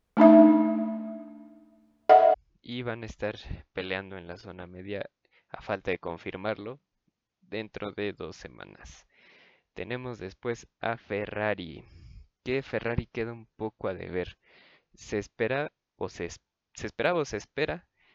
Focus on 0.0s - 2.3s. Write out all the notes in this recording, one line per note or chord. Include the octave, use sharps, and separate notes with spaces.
A3 D4 D#4 E5
A4 D#5 E5 F#5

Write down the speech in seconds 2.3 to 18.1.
y van a estar peleando en la zona media a falta de confirmarlo dentro de dos semanas. Tenemos después a Ferrari, que Ferrari queda un poco a deber. Se espera o se, se esperaba o se espera